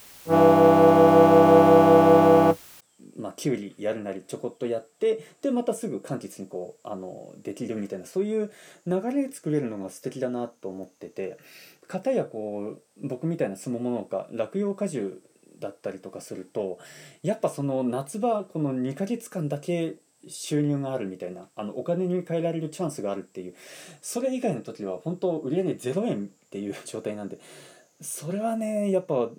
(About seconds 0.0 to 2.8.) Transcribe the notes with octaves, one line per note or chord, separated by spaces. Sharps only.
G2 E3